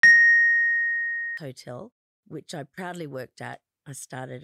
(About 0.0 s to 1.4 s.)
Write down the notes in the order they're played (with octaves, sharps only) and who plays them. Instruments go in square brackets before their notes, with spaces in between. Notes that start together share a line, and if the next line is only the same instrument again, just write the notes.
[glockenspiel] A#6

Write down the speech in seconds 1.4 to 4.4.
Hotel, which I proudly worked at. I started